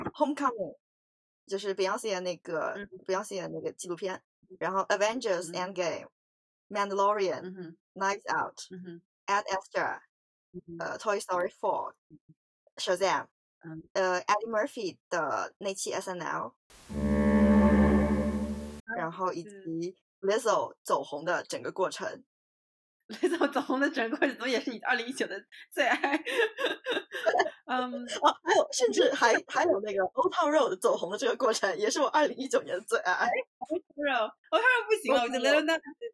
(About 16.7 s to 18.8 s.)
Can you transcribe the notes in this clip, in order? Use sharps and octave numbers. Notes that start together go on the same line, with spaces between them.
D2 G#3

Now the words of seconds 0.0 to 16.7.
《Homecoming》。就是 Beyonce 的那个 Beyonce 的那个纪录片，然后 Avengers Endgame、Mandalorian、Knives Out、Ad Astra、呃 Toy Story Four、Shazam、呃 Eddie Murphy 的那期 SNL，